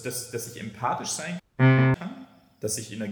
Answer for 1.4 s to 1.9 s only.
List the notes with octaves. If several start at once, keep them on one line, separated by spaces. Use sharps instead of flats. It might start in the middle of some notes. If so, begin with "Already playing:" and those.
C3